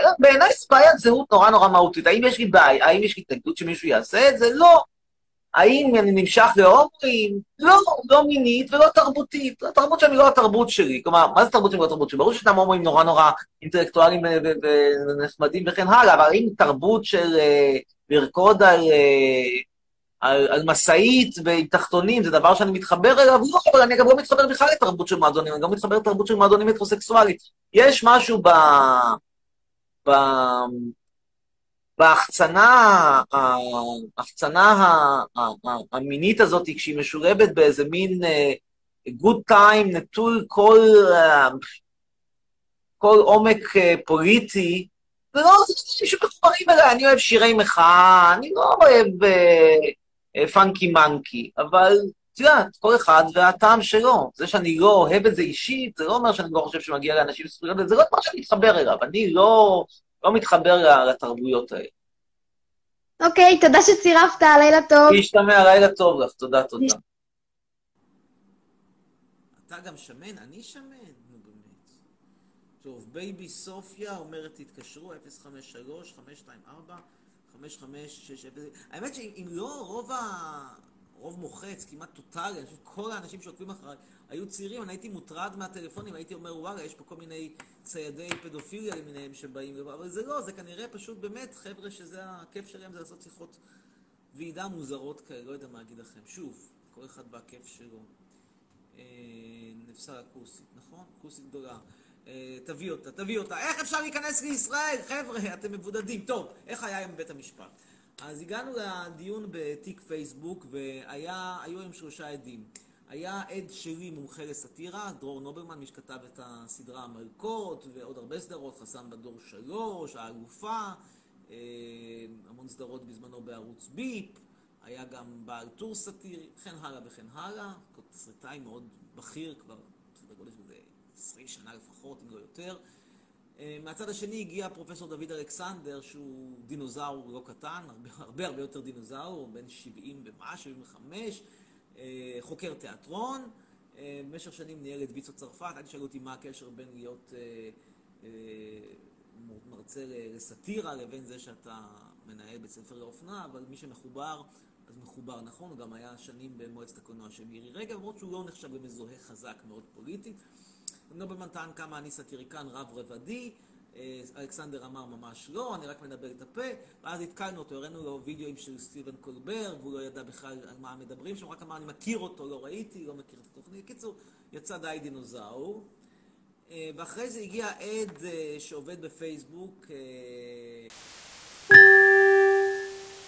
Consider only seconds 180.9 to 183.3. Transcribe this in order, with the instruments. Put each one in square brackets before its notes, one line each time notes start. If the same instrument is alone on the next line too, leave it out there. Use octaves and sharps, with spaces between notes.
[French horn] G4 [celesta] G#6 A6